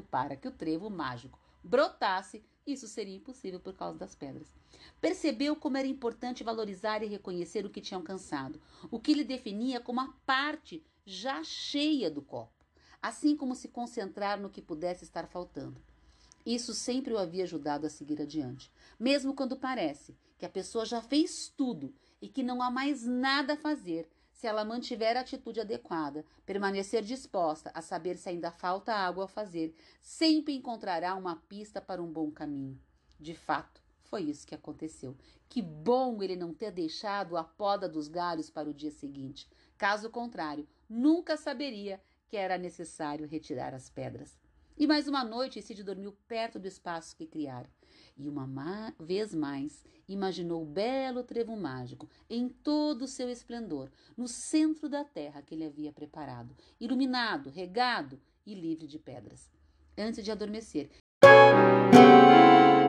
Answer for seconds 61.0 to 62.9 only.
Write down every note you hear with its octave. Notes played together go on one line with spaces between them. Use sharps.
B2 C#4 A4 C#5 G#5
G3 D#4
C#3 A3 B3 C4 G4 F#5
E4 F4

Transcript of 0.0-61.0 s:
para que o trevo mágico brotasse, isso seria impossível por causa das pedras. Percebeu como era importante valorizar e reconhecer o que tinha alcançado, o que lhe definia como a parte já cheia do copo. assim como se concentrar no que pudesse estar faltando. Isso sempre o havia ajudado a seguir adiante, mesmo quando parece que a pessoa já fez tudo e que não há mais nada a fazer. Se ela mantiver a atitude adequada, permanecer disposta a saber se ainda falta algo a fazer, sempre encontrará uma pista para um bom caminho. De fato, foi isso que aconteceu. Que bom ele não ter deixado a poda dos galhos para o dia seguinte. Caso contrário, nunca saberia que era necessário retirar as pedras. E mais uma noite Cid dormiu perto do espaço que criara. E uma vez mais imaginou o belo trevo mágico em todo o seu esplendor, no centro da terra que ele havia preparado, iluminado, regado e livre de pedras. Antes de adormecer,